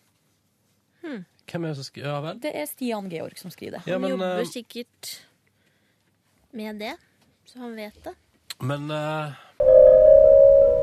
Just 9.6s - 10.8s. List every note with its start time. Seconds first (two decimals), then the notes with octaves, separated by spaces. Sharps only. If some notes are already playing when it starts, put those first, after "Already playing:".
Already playing: C5 D5
9.68 D#5
9.87 D#5
10.05 C#5
10.24 B4
10.62 B4